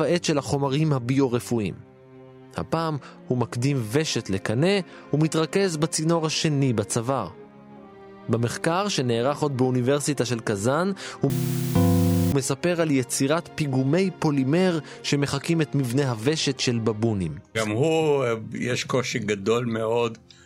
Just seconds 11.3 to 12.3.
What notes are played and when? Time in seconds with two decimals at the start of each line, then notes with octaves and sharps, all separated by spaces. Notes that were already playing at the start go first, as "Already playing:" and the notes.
Already playing: C3 E3 B3 F4
11.75 G2 F3 C4 F4 B4